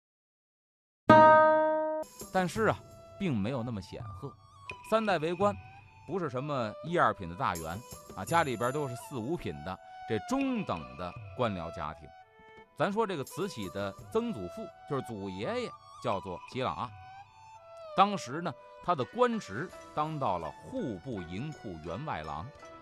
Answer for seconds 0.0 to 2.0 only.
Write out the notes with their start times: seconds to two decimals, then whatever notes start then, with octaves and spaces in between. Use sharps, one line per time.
1.09 D#4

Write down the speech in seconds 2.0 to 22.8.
但是啊，并没有那么显赫。三代为官，不是什么一二品的大员啊，家里边都是四五品的这中等的官僚家庭。咱说这个慈禧的曾祖父，就是祖爷爷，叫做吉朗啊。当时呢，他的官职当到了户部银库员外郎。